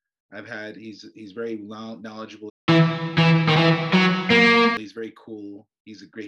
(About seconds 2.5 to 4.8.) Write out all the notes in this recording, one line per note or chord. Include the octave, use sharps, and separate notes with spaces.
E3
E3
D#3
E3
F#3
A#3